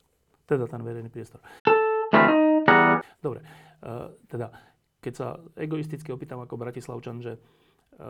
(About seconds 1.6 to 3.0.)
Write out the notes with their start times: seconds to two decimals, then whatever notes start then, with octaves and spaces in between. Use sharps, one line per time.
1.67 A4
2.13 D2 E3 A3 C4 F4 B5
2.28 D#4
2.68 E2 G3 G#4 F#5 A#5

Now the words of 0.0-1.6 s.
Teda ten verejný priestor.